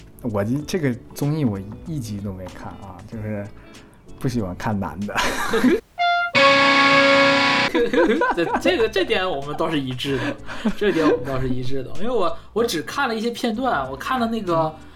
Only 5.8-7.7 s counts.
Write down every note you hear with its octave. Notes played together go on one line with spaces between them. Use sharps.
F5
B3 C#4 C#5